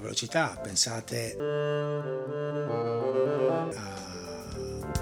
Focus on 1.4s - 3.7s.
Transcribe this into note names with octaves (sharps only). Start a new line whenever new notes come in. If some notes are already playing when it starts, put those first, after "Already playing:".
Already playing: D3
C3
D3
D3
A#2
A#2
C3
C3
D3
C3
E3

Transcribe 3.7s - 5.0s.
a,